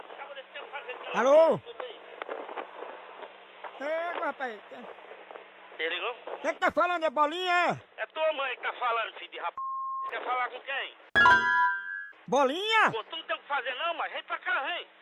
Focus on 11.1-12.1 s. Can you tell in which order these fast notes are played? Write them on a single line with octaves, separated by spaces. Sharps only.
G#6 F6 B5 G6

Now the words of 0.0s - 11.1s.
Fazendo... Alô? É, rapaz, Você ligou? quem que tá falando? É Bolinha, é? É tua mãe que tá falando, filho de rap... Quer falar com quem?